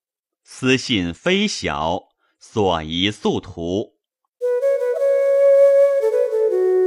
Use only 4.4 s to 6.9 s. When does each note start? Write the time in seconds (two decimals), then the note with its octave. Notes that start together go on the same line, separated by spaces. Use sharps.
4.42 B4
4.61 C#5
4.79 B4
4.95 E5
4.99 C#5
6.02 A4
6.12 B4
6.31 A4
6.50 F#4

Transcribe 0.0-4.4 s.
私信非小，所宜速图。